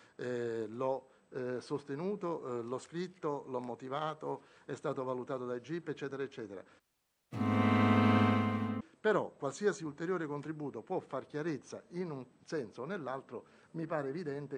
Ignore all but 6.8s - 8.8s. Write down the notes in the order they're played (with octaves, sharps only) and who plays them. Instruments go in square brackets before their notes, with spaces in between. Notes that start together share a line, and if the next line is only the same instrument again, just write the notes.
[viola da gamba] G#2 A3 [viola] B3 C4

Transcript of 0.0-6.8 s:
eh, l'ho eh, sostenuto, eh, l'ho scritto, l'ho motivato, è stato valutato dai GIP, eccetera, eccetera.